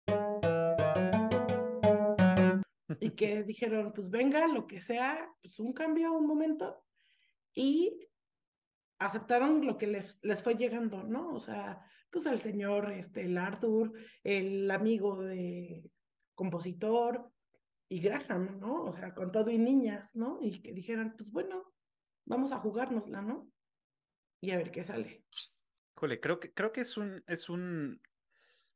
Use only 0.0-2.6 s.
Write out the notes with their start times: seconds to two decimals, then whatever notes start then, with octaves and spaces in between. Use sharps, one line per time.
0.08 G#3
0.43 E3
0.78 D#3
0.95 F#3
1.13 A3
1.31 B3
1.49 B3
1.83 G#3
2.19 F#3
2.37 F#3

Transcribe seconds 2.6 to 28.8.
y que dijeron, pues venga, lo que sea, pues un cambio, un momento, y aceptaron lo que les, les fue llegando, ¿no? O sea, pues el señor, este, el Arthur, el amigo de compositor y Graham, ¿no? O sea, con todo y niñas, ¿no? Y que dijeran, pues bueno, vamos a jugárnosla, ¿no? Y a ver qué sale. Híjole, creo que, creo que es un, es un,